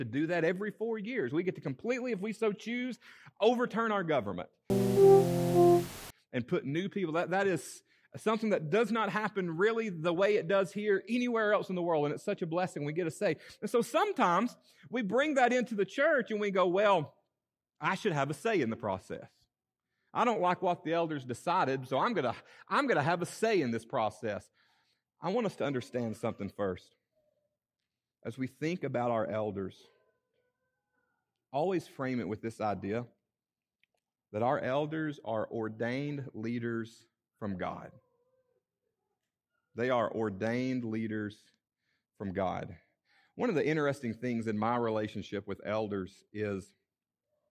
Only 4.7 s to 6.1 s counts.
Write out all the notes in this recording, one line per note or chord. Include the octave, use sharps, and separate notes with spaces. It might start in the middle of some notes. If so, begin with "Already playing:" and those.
Already playing: B2 G3
C3 F3 G4
F4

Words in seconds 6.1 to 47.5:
and put new people. That, that is something that does not happen really the way it does here anywhere else in the world. And it's such a blessing we get to say. And so sometimes we bring that into the church and we go, well, I should have a say in the process. I don't like what the elders decided, so I'm gonna, I'm gonna have a say in this process. I want us to understand something first. As we think about our elders, always frame it with this idea that our elders are ordained leaders from God. They are ordained leaders from God. One of the interesting things in my relationship with elders is